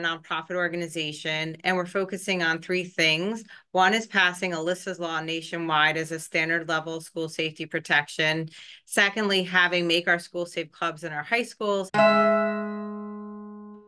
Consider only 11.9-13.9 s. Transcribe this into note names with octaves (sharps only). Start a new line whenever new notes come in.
G#3 E5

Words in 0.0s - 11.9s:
nonprofit organization and we're focusing on three things. One is passing alyssa's law nationwide as a standard level school safety protection. Secondly having make our school safe clubs in our high schools.